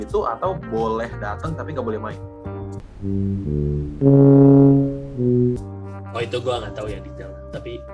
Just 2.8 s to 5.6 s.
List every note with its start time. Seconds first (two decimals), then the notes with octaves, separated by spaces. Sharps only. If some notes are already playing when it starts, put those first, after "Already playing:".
3.02 G2
3.44 D2
4.02 C#3
5.16 B2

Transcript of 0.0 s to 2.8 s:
itu atau boleh datang tapi nggak boleh main?